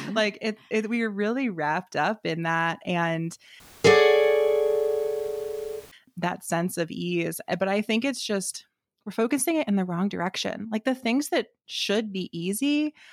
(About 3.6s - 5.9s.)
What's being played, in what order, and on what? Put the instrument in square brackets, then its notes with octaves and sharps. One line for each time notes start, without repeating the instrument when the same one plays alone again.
[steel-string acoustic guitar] G#4 A4 C#5 D5 F#5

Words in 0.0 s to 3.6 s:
like it, it, we were really wrapped up in that and